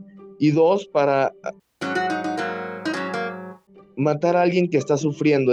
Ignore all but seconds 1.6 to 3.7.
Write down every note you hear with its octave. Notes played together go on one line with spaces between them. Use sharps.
G#2 F#3 C#4
F#4
D#4
D#4
G#2 F#3 A#3
D#4
G#2 F#3 C#4
A#3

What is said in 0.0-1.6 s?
y dos, para